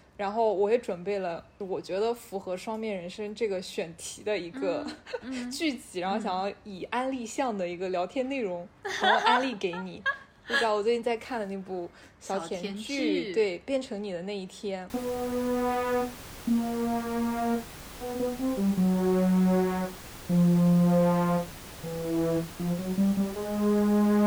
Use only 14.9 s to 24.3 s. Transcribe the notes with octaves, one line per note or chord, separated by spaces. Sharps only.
B3
A#3
B3
B3
C4
G3
F#3
F3
E3
F3
F#3
G3
G3
G#3